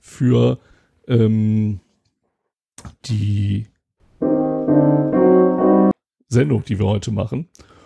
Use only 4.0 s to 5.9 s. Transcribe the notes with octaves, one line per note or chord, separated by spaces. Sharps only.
D#3 C4 D#4 G4
D3 C4 D#4 G4
F#3 C4 D#4 F#4
G3 C4 D#4 F#4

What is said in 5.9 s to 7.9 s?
Sendung, die wir heute machen.